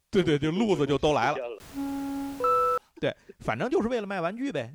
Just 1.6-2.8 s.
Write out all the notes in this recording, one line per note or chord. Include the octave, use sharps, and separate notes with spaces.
C#4
B4 E6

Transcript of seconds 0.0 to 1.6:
对对对，路子就都来了。